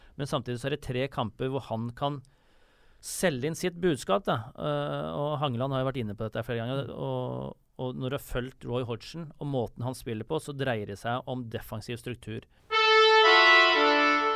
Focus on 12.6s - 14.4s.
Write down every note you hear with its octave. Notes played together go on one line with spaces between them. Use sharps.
A4
F4 F#4 E5 B5
D4 A4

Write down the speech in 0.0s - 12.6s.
Men samtidig så er det tre kamper hvor han kan selge inn sitt budskap. da. Uh, og Hangeland har jo vært inne på dette flere ganger. og og når du har fulgt Roy Hodgson og måten han spiller på, så dreier det seg om defensiv struktur.